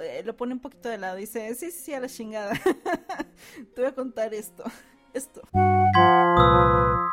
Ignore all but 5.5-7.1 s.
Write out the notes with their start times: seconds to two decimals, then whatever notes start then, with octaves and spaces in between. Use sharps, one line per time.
5.55 G2 F#4 F#5
5.94 F3 F#5 C6 G#6 B6
6.37 C2 A#2 B4 D#6 E6